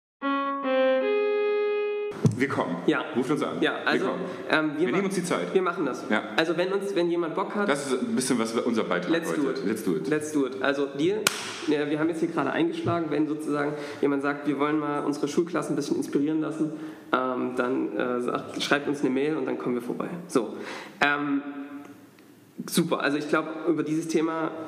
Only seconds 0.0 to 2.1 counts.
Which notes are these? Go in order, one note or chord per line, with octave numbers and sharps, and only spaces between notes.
C#4
C4
G#4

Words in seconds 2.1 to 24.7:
wir kommen. Ja. Ruft uns an. Ja, also, wir, ähm, wir, wir nehmen uns die Zeit. Wir machen das. Ja. Also wenn uns, wenn jemand Bock hat. Das ist ein bisschen was unser Beitrag let's heute. Do it. Let's do it. Let's do it. Also dir, wir haben jetzt hier gerade eingeschlagen, wenn sozusagen jemand sagt, wir wollen mal unsere Schulklassen ein bisschen inspirieren lassen, ähm, dann äh, sagt, schreibt uns eine Mail und dann kommen wir vorbei. So. Ähm, super, also ich glaube, über dieses Thema